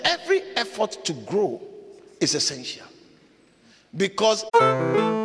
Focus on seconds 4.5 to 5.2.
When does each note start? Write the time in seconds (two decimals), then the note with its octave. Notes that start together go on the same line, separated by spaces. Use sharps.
4.54 A#4
4.59 C3 A4
4.79 E3
4.93 G#4
4.97 A3 A4